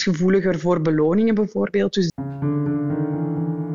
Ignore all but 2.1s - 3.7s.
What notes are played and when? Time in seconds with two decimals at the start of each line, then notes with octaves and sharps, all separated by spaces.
2.18 C#3
2.42 D3
2.66 D3
2.90 D#3
3.13 E3
3.37 E3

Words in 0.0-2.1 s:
gevoeliger voor beloningen bijvoorbeeld, dus